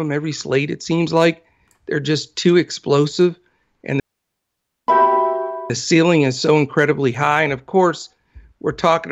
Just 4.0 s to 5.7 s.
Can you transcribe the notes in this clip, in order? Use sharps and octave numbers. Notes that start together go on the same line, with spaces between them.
F#4 G4 E5 B5